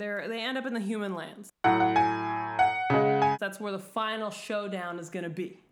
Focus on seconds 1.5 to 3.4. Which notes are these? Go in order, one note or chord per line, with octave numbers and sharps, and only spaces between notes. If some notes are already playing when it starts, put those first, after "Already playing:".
A2 F#3 F#5
F#5
G#5
F#5
C#3 G#3
G#5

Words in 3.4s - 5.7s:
That's where the final showdown is gonna be.